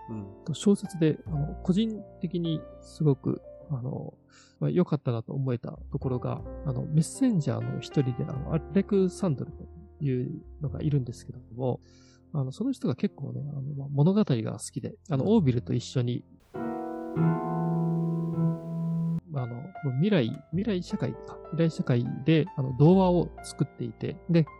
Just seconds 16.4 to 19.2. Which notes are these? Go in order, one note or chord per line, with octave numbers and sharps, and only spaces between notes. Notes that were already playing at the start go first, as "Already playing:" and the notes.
A#3 E4 F#4 B4
E3 B3 F4 F#4 G#4 A4
E3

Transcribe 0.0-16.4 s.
うん。小説で、あの、個人的にすごく、あの、まあ、良かったなと思えたところが、あの、メッセンジャーの一人で、あの、アレクサンドルというのがいるんですけども、あの、その人が結構ね、あの、まあ、物語が好きで、あの、オービルと一緒に、